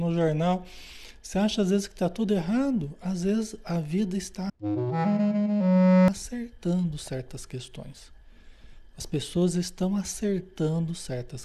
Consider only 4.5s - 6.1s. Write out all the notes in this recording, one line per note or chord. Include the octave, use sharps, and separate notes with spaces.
G#2
B2
E3
G#3
G#3
G#3
G#3
F#3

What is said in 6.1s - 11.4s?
acertando certas questões. As pessoas estão acertando certas